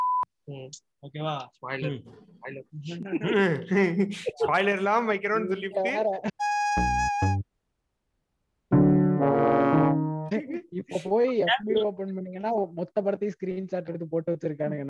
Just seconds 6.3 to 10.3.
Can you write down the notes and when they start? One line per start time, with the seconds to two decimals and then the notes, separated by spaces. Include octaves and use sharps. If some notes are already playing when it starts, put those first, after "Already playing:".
6.40 G#5
6.77 B1
7.22 G2
8.72 D3 F#3
9.19 A#2 C#3 C#4
9.72 D#3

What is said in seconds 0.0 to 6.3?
ஓகேவா? ஸ்பாய்லர் ஸ்பாய்லர் எல்லாம் வைக்கிறோம்னு சொல்லிட்டு